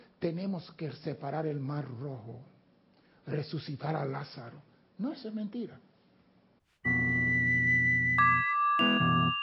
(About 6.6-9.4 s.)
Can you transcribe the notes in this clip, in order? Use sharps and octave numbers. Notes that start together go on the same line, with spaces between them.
B1 F2 B2 B6
D6 G#6
G#3 B3 E4 F7
F#2 B2 E3